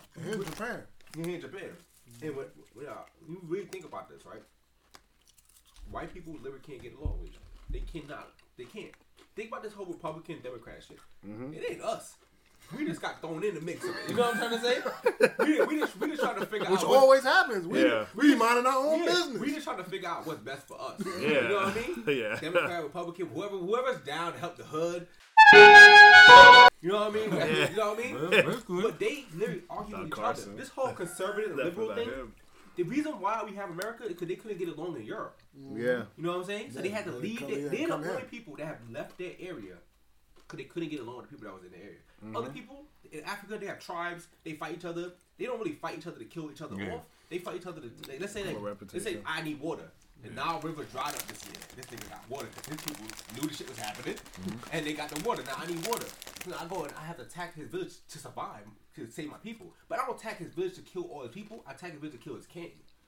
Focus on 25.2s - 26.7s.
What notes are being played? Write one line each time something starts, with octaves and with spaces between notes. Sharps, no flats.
A5
G#5
G#4 F#5
G#5
G#5
F#5
B4
C#5
B4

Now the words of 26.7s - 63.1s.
You know what I mean? You know what I mean? Well. But they literally argue with each Carson. other. This whole conservative and liberal thing. him. The reason why we have America is because they couldn't get along in Europe. Yeah. You know what I'm saying? So they had to leave. come they're the come only here. people that have left their area because they couldn't get along with the people that was in the area. Other people in Africa, they have tribes. They fight each other. They don't really fight each other to kill each other Yeah. off. They fight each other to. Like, let's say like, let's say. I need water. The Nile River dried up this year. This nigga got water because his people knew the shit was happening, mm-hmm. and they got the water. Now I need water. So I go and I have to attack his village to survive, to save my people. But I don't attack his village to kill all his people. I attack his village to kill his king.